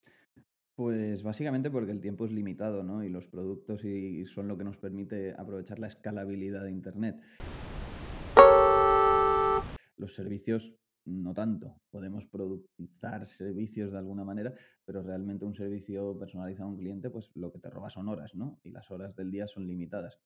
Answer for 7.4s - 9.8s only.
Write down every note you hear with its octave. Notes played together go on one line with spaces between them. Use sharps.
G4 A4 A#4 C#5